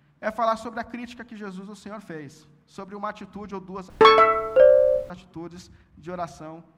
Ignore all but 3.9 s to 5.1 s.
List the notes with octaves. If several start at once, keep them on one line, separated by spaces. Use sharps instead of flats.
A4 C#6
E5
C5 D5